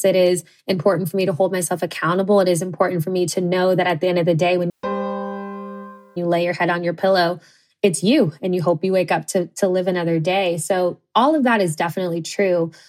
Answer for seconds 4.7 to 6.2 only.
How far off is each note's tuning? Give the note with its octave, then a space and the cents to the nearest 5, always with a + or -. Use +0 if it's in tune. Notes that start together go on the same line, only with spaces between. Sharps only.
G3 +25 C5 -5